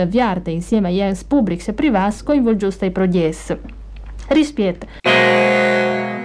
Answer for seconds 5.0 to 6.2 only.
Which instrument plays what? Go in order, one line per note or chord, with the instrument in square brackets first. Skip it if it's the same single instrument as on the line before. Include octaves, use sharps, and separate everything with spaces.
[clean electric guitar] B2 G#3 A#3 [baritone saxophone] F#3 [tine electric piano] C5 E5 F5